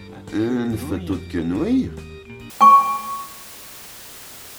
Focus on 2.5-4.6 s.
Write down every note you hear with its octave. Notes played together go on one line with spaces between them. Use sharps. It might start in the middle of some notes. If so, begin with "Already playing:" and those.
G#5 C#6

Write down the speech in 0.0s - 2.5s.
Ah, une photo de quenouille.